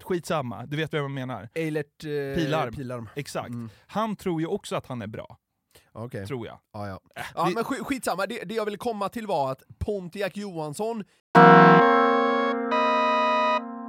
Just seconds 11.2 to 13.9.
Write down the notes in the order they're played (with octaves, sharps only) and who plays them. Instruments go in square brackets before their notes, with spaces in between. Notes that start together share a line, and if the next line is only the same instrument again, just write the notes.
[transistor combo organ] E3 F#3 [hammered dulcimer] A#3 C4
[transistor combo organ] C#5
D#5 B5